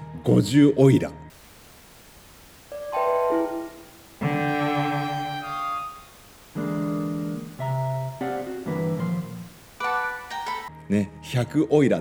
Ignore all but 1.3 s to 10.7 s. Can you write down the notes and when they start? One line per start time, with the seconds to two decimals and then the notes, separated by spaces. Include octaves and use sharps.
2.72 D5
2.92 B4 D#5 E5 G5 A5 C6
3.30 E4 G#4
4.21 D3 G5
5.41 C#5 F5 D#6
6.55 D3 E3 G#3 A#3 D4
7.59 C3 E5 A#5
8.21 C4 G4 D5 F5 F#5
8.47 F#4
8.66 G2 D3 E3 A#3 B4
8.97 D#2 A#2 F3 A#4 C6
9.80 B4 F#5 A5 D6
10.30 G5 A#5
10.46 A4 B5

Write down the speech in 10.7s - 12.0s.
ね、100オイラ。